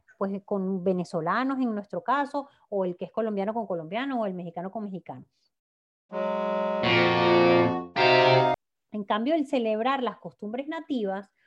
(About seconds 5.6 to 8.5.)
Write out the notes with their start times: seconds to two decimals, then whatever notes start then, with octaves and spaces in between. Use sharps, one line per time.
6.12 F#3 G#3
6.83 F2 A#2 F#4
7.96 C3 D#4 F#4 G4 C5 F5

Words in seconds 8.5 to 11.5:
En cambio, el celebrar las costumbres nativas